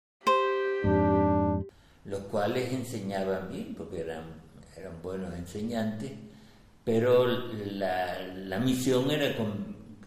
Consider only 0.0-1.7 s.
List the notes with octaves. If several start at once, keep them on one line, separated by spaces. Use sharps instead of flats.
G4 C5
F2 G#2 D4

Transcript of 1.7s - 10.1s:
los cuales enseñaban bien porque eran, eran buenos enseñantes, pero la, misión era